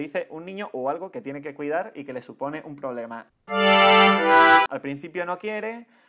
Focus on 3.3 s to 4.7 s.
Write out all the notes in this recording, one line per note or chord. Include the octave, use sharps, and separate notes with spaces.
G3 A4 D5 F5
E4 G4 B4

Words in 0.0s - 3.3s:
dice un niño o algo que tiene que cuidar y que le supone un problema.